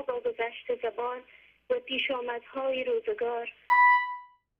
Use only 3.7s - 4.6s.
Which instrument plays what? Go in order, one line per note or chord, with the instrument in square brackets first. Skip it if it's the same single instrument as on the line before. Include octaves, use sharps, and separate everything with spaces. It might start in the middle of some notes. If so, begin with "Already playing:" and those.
Already playing: [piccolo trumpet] B5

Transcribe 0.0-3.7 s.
با گذشت زبان و پیش آمدهای روزگار